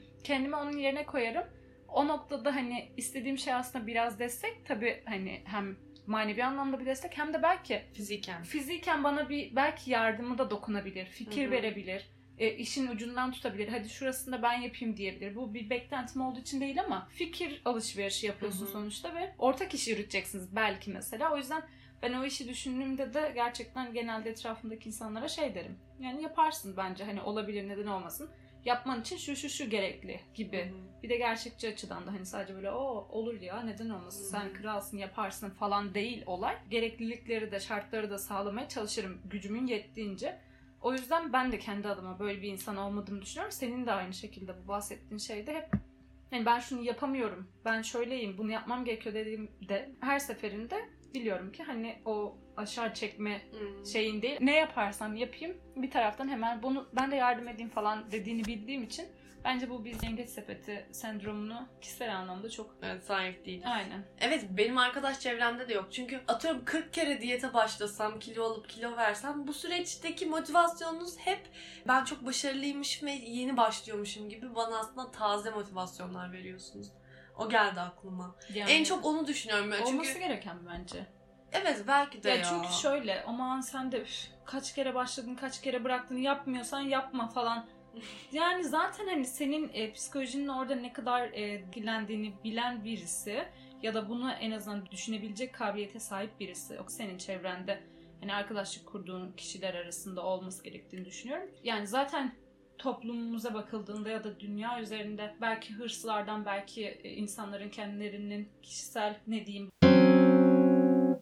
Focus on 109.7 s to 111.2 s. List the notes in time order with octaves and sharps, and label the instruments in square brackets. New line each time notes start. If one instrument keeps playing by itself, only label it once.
[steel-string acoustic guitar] F#3 C4 C#4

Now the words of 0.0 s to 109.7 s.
kendimi onun yerine koyarım. O noktada hani istediğim şey aslında biraz destek. Tabii hani hem manevi anlamda bir destek hem de belki fiziken. fiziken bana bir belki yardımı da dokunabilir, fikir Hı hı. verebilir, e, işin ucundan tutabilir. Hadi şurasında ben yapayım diyebilir. Bu bir beklentim olduğu için değil ama fikir alışverişi yapıyorsun Hı hı. sonuçta ve ortak iş yürüteceksiniz belki mesela. O yüzden ben o işi düşündüğümde de gerçekten genelde etrafımdaki insanlara şey derim. Yani yaparsın bence hani olabilir neden olmasın. Yapman için şu şu şu gerekli gibi. Hı hı. Bir de gerçekçi açıdan da hani sadece böyle o olur ya neden olmasın Hı sen kralsın yaparsın falan değil olay. Gereklilikleri de şartları da sağlamaya çalışırım gücümün yettiğince. O yüzden ben de kendi adıma böyle bir insan olmadığımı düşünüyorum. Senin de aynı şekilde bu bahsettiğin şeyde hep yani ben şunu yapamıyorum, ben şöyleyim, bunu yapmam gerekiyor dediğimde her seferinde biliyorum ki hani o aşağı çekme Hı. şeyin değil. Ne yaparsam yapayım bir taraftan hemen bunu ben de yardım edeyim falan dediğini bildiğim için bence bu bir yengeç sepeti sendromunu kişisel anlamda çok Evet sahip değil. aynen. Evet benim arkadaş çevremde de yok. Çünkü atıyorum 40 kere diyete başlasam, kilo alıp kilo versem bu süreçteki motivasyonunuz hep ben çok başarılıymış ve yeni başlıyormuşum gibi bana aslında taze motivasyonlar veriyorsunuz. O geldi aklıma. Yani En çok onu düşünüyorum ben. olması Çünkü gereken bence. evet belki de Ya, ya. çünkü şöyle aman sen de üf, kaç kere başladın kaç kere bıraktın yapmıyorsan yapma falan. Yani zaten hani senin e, psikolojinin orada ne kadar e, etkilendiğini bilen birisi ya da bunu en azından düşünebilecek kabiliyete sahip birisi o senin çevrende hani arkadaşlık kurduğun kişiler arasında olması gerektiğini düşünüyorum. Yani zaten toplumumuza bakıldığında ya da dünya üzerinde belki hırslardan belki e, insanların kendilerinin kişisel ne diyeyim